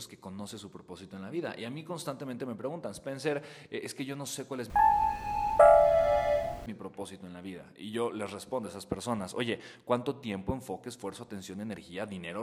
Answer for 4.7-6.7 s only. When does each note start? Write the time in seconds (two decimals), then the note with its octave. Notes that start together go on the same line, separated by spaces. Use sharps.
4.76 G#5 A5
5.59 D5 E5 F5 G#5